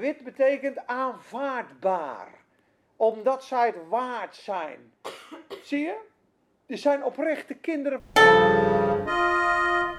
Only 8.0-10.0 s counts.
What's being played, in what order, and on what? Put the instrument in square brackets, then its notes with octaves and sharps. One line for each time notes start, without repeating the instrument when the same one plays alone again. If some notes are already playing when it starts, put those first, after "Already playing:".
[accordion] G2 C#3 F3 [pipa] A4
[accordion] F4 D#5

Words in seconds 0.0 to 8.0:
Wit betekent aanvaardbaar. Omdat zij het waard zijn. Zie je? Die zijn oprechte kinderen